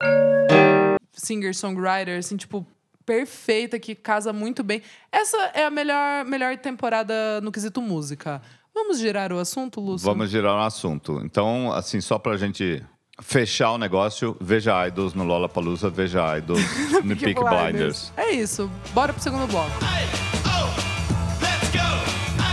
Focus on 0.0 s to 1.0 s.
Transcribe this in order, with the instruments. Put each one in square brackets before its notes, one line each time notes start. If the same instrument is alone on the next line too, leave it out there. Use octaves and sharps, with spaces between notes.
[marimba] D3 A#3 D5 [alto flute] C#5
[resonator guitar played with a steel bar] D#3 G3 [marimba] E5 F#5